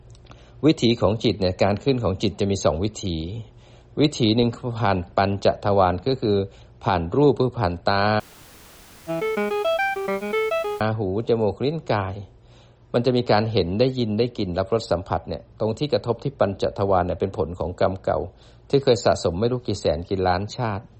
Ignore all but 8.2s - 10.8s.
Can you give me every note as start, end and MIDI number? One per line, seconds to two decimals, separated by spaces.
9.08 9.20 52
9.22 9.36 69
9.37 9.48 56
9.51 9.65 68
9.65 9.77 76
9.79 9.91 79
9.96 10.07 67
10.08 10.16 55
10.21 10.31 56
10.33 10.51 69
10.51 10.63 76
10.64 10.76 68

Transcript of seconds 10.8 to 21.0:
หูจมูกลิ้นกายมันจะมีการเห็นได้ยินได้กลิ่นรับรสสัมผัสเนี่ยตรงที่กระทบที่ปัญจทวารเนี่ยเป็นผลของกรรมเก่าที่เคยสะสมไม่รู้กี่แสนกี่ล้านชาติ